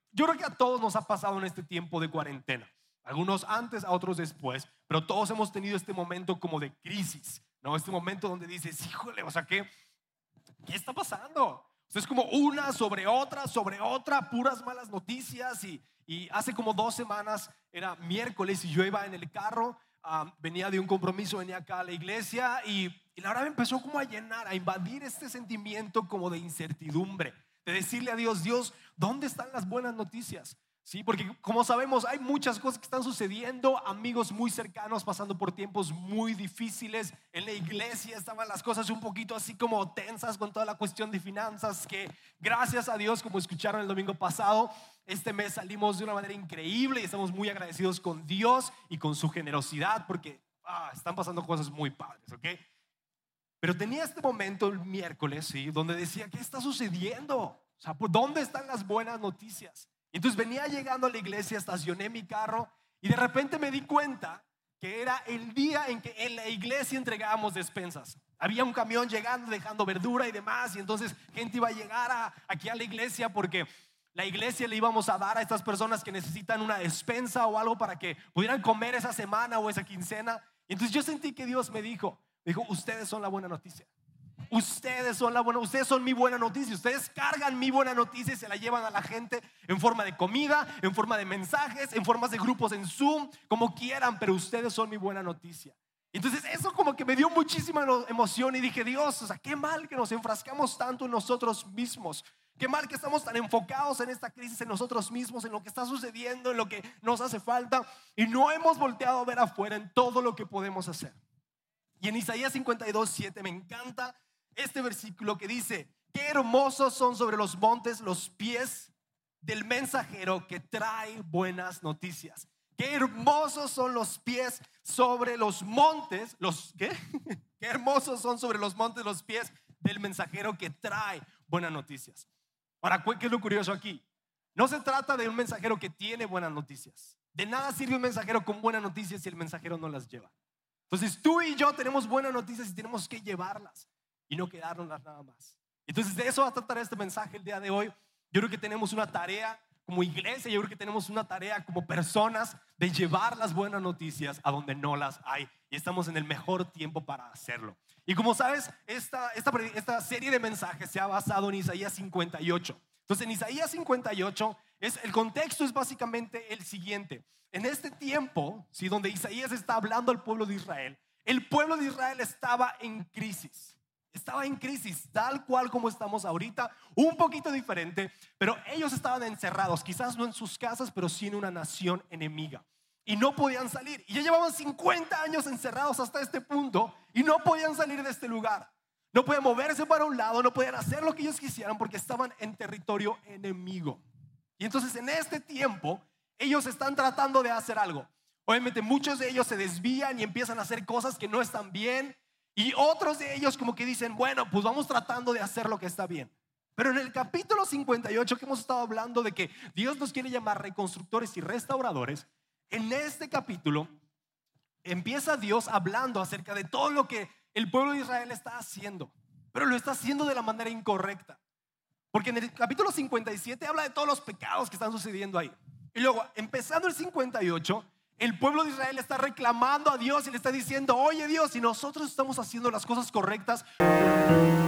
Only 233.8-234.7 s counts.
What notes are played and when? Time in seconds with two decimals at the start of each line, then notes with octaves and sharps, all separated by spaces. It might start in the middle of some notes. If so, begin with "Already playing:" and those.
Already playing: D#3 F3
234.01 F#3
234.29 E3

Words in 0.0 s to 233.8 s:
yo creo que a todos nos ha pasado en este tiempo de cuarentena. Algunos antes, a otros después, pero todos hemos tenido este momento como de crisis, ¿no? Este momento donde dices, híjole, o sea, ¿qué, qué está pasando? Es como una sobre otra, sobre otra, puras malas noticias. Y, y hace como dos semanas, era miércoles, y yo iba en el carro, venía de un compromiso, venía acá a la iglesia, y, y la verdad me empezó como a llenar, a invadir este sentimiento como de incertidumbre, de decirle a Dios, Dios, ¿dónde están las buenas noticias? Sí, porque como sabemos, hay muchas cosas que están sucediendo, amigos muy cercanos pasando por tiempos muy difíciles. En la iglesia estaban las cosas un poquito así como tensas con toda la cuestión de finanzas, que gracias a Dios, como escucharon el domingo pasado, este mes salimos de una manera increíble y estamos muy agradecidos con Dios y con su generosidad, porque ah, están pasando cosas muy padres, ¿ok? Pero tenía este momento el miércoles, ¿sí? Donde decía, ¿qué está sucediendo? O sea, ¿por dónde están las buenas noticias? Entonces venía llegando a la iglesia, estacioné mi carro y de repente me di cuenta que era el día en que en la iglesia entregábamos despensas. Había un camión llegando, dejando verdura y demás, y entonces gente iba a llegar aquí a la iglesia porque la iglesia le íbamos a dar a estas personas que necesitan una despensa o algo para que pudieran comer esa semana o esa quincena. Y entonces yo sentí que Dios me dijo, me dijo, ustedes son la buena noticia. Ustedes son la buena, ustedes son mi buena noticia. Ustedes cargan mi buena noticia y se la llevan a la gente en forma de comida, en forma de mensajes, en formas de grupos en Zoom, como quieran, pero ustedes son mi buena noticia. Entonces eso como que me dio muchísima emoción y dije, Dios, o sea, qué mal que nos enfrascamos tanto en nosotros mismos. Qué mal que estamos tan enfocados en esta crisis, en nosotros mismos, en lo que está sucediendo, en lo que nos hace falta y no hemos volteado a ver afuera en todo lo que podemos hacer. Y en Isaías 52, 7 me encanta este versículo que dice, qué hermosos son sobre los montes los pies del mensajero que trae buenas noticias. Qué hermosos son los pies sobre los montes, los qué? Qué hermosos son sobre los montes los pies del mensajero que trae buenas noticias. Ahora, ¿qué es lo curioso aquí? No se trata de un mensajero que tiene buenas noticias. De nada sirve un mensajero con buenas noticias si el mensajero no las lleva. Entonces tú y yo tenemos buenas noticias y tenemos que llevarlas y no quedarnos nada más. Entonces de eso va a tratar este mensaje el día de hoy. Yo creo que tenemos una tarea como iglesia, yo creo que tenemos una tarea como personas de llevar las buenas noticias a donde no las hay. Y estamos en el mejor tiempo para hacerlo. Y como sabes, esta, esta, esta serie de mensajes se ha basado en Isaías 58. Entonces en Isaías 58 es, el contexto es básicamente el siguiente. En este tiempo, ¿sí? donde Isaías está hablando al pueblo de Israel, el pueblo de Israel estaba en crisis. Estaba en crisis, tal cual como estamos ahorita, un poquito diferente, pero ellos estaban encerrados, quizás no en sus casas, pero sí en una nación enemiga. Y no podían salir. Y ya llevaban 50 años encerrados hasta este punto y no podían salir de este lugar. No podían moverse para un lado, no podían hacer lo que ellos quisieran porque estaban en territorio enemigo. Y entonces en este tiempo ellos están tratando de hacer algo. Obviamente muchos de ellos se desvían y empiezan a hacer cosas que no están bien y otros de ellos como que dicen, bueno, pues vamos tratando de hacer lo que está bien. Pero en el capítulo 58 que hemos estado hablando de que Dios nos quiere llamar reconstructores y restauradores, en este capítulo empieza Dios hablando acerca de todo lo que el pueblo de Israel está haciendo, pero lo está haciendo de la manera incorrecta. Porque en el capítulo 57 habla de todos los pecados que están sucediendo ahí. Y luego, empezando el 58, el pueblo de Israel está reclamando a Dios y le está diciendo, oye Dios, si nosotros estamos haciendo las cosas correctas,